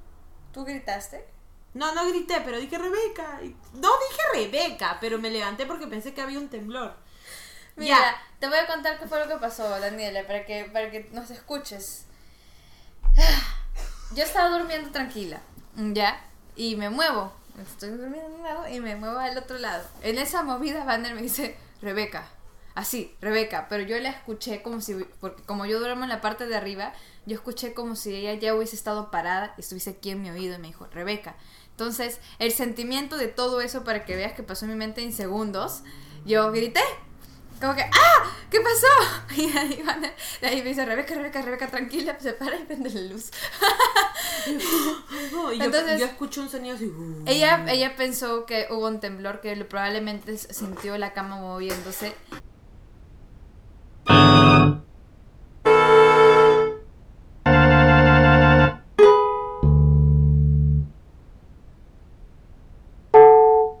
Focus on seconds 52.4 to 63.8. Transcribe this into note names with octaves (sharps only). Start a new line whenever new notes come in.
G#1 E2 D3 F#3 D#6
B2 D#3 A4
D2 A#3 C5 F5 F#5 A5
G#4 B4
D2
A4 F#5 A5